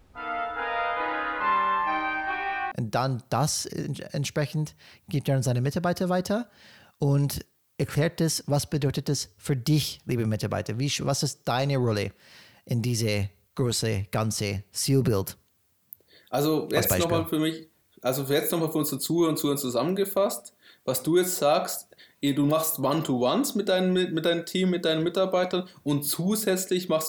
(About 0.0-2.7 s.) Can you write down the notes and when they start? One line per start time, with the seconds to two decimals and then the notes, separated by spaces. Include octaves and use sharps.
0.15 B3 D#4 A4 A#4 F5
0.55 C4 A#4 B4 D#5 F5 G#5
0.96 C#4 D#4 F4 G#4 B4
1.39 G3 A5 C6
1.85 D#4 G5
2.27 F#4 G4 G5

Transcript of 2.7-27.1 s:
Und dann das entsprechend gibt er an seine Mitarbeiter weiter und erklärt es, was bedeutet das für dich, liebe Mitarbeiter? Wie, was ist deine Rolle in diese große, ganze Zielbild? Also jetzt nochmal für mich, also jetzt nochmal für unsere Zuhörer und Zuhörer zusammengefasst, was du jetzt sagst, eh, du machst One-to-Ones mit deinem, mit deinem Team, mit deinen Mitarbeitern und zusätzlich machst